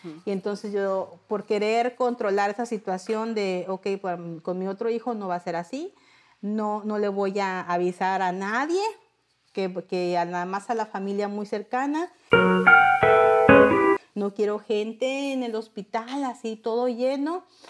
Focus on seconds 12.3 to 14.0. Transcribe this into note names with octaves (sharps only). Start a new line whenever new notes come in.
F#3 A#4
F#5 G5 F6
A4 B4 E5 G5
G#3 C#4 B4 C#5
E4 G4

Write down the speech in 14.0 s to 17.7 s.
no quiero gente en el hospital así todo lleno,